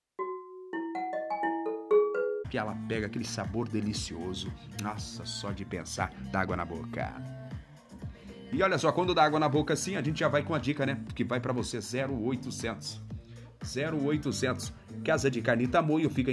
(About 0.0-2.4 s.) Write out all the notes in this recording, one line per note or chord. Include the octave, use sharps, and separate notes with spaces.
F#4
E4
F#5
D#5
G#5
E4
A4
G#4
B4